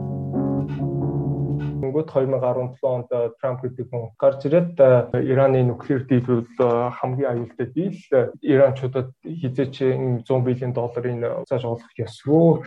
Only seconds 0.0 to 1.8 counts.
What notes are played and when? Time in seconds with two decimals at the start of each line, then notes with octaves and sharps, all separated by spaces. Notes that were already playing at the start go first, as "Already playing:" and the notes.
Already playing: F#2 C#3 G#3 C#4 F#4
0.10 F#2
0.33 C#3 G#3 C#4 F#4
0.57 D2
0.79 C#3 F3
1.01 D2
1.25 C#3 F3
1.48 D2